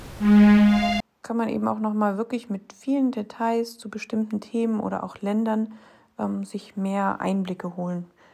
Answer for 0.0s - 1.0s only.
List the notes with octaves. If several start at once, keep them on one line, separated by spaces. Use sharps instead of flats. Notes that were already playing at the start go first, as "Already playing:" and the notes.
G#3
F5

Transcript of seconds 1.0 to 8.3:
kann man eben auch nochmal wirklich mit vielen Details zu bestimmten Themen oder auch Ländern ähm, sich mehr Einblicke holen.